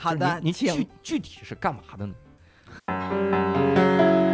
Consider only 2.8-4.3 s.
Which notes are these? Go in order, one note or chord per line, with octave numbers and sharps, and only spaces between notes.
F#2
G3
F#2
C#3
F#3
E4